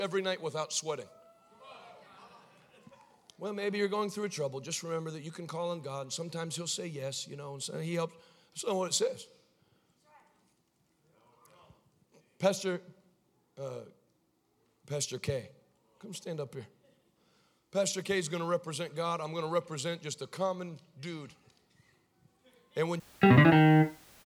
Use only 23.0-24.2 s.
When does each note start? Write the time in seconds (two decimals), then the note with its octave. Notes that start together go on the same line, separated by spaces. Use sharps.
23.23 G3
23.30 B2
23.38 D3
23.45 E3
23.52 D#3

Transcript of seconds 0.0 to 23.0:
every night without sweating. Well, maybe you're going through a trouble. Just remember that you can call on God. And sometimes He'll say yes, you know, and He helps. That's not what it says. Pastor uh, Pastor K, Come stand up here. Pastor K is going to represent God. I'm going to represent just a common dude. And when